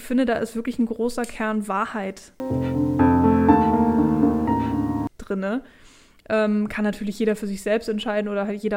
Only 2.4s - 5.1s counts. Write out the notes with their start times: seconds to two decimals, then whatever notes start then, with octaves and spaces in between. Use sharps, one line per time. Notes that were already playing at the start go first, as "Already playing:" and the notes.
Already playing: C4 A#5
2.50 F1
2.74 D3
2.99 F2
3.24 A3
3.49 D#2 A5
3.73 A#3
3.98 D#3
4.22 D#2
4.47 A1 A#5
4.72 D3